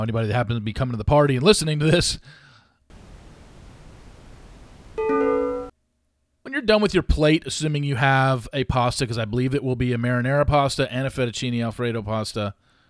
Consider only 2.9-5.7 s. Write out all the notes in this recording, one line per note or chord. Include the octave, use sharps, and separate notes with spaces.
A4
C#4
B4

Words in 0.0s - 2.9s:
Anybody that happens to be coming to the party and listening to this,